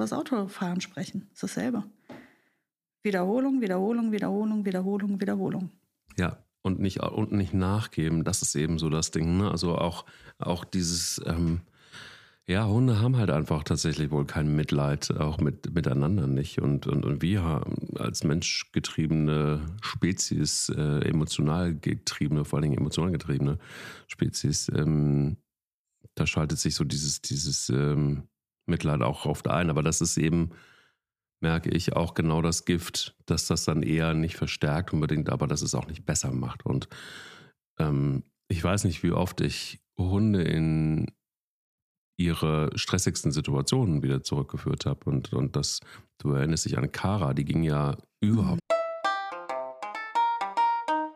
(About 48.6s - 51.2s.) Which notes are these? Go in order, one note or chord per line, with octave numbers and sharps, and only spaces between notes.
E5
G4
F3
C3
G#3
A4
A#4
G3
A#4
D#4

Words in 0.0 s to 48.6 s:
das Autofahren sprechen. Ist dasselbe. Wiederholung, Wiederholung, Wiederholung, Wiederholung, Wiederholung. Ja, und nicht, und nicht nachgeben. Das ist eben so das Ding. Ne? Also auch, auch dieses, ähm, ja, Hunde haben halt einfach tatsächlich wohl kein Mitleid, auch mit, miteinander nicht. Und, und, und wir als menschgetriebene Spezies, äh, emotional getriebene, vor allen Dingen emotional getriebene Spezies, ähm, da schaltet sich so dieses, dieses ähm, Mitleid auch oft ein. Aber das ist eben, merke ich, auch genau das Gift, dass das dann eher nicht verstärkt unbedingt, aber dass es auch nicht besser macht. Und ähm, ich weiß nicht, wie oft ich Hunde in ihre stressigsten Situationen wieder zurückgeführt habe. Und, und das, du erinnerst dich an Kara, die ging ja überhaupt